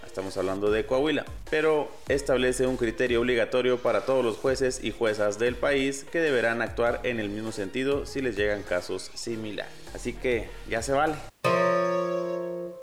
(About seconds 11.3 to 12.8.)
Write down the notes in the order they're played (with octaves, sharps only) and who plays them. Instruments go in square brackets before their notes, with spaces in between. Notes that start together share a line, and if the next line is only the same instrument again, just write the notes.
[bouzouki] F3 A#4 E5 [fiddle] C#5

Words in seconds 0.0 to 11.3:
Estamos hablando de Coahuila. Pero establece un criterio obligatorio para todos los jueces y juezas del país que deberán actuar en el mismo sentido si les llegan casos similares. Así que ya se vale.